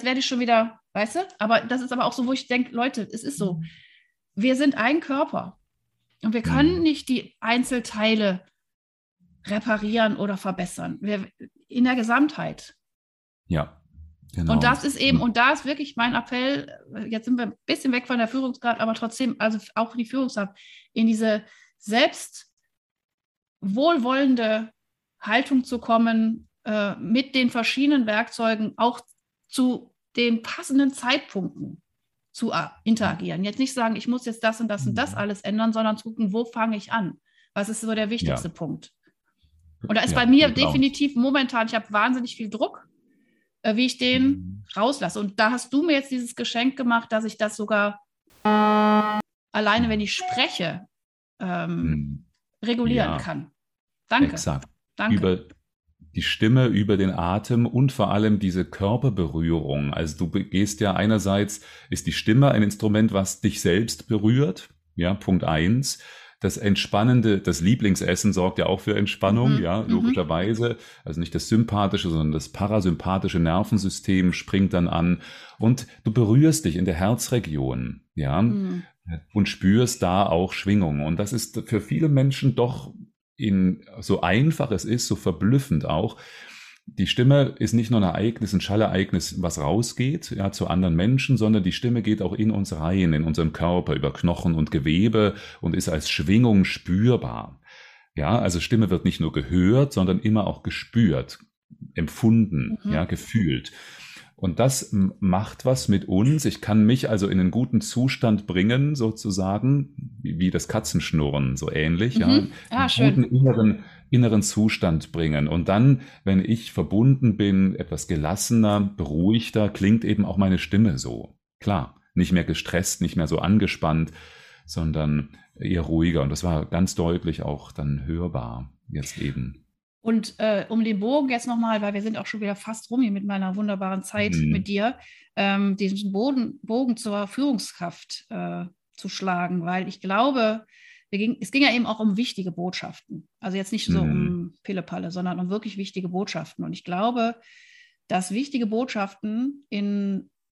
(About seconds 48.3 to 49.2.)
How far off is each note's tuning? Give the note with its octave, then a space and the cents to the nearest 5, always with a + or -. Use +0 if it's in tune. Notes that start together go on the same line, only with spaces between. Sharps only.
G#3 +35